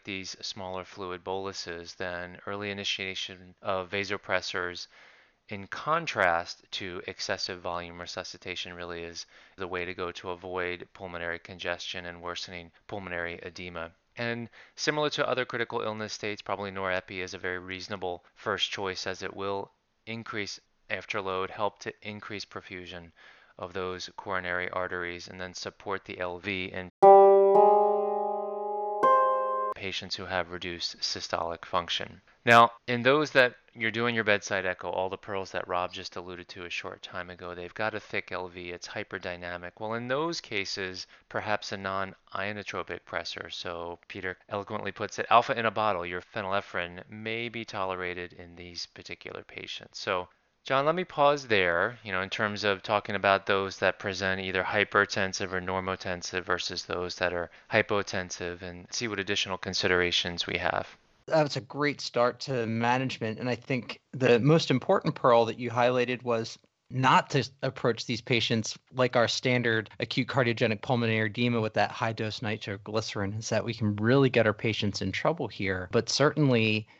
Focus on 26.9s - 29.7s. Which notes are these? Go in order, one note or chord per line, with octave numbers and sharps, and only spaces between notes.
G3
G#3
C5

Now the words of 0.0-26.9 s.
these smaller fluid boluses, then early initiation of vasopressors in contrast to excessive volume resuscitation really is the way to go to avoid pulmonary congestion and worsening pulmonary edema. And similar to other critical illness states, probably norepi is a very reasonable first choice as it will increase afterload, help to increase perfusion of those coronary arteries, and then support the LV in